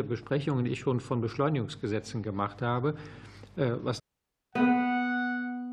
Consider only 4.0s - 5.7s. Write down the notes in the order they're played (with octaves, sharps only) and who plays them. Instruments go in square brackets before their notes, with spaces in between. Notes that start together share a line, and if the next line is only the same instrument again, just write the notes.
[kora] B3 [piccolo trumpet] F#5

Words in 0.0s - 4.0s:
Besprechungen ich schon von Beschleunigungsgesetzen gemacht habe, was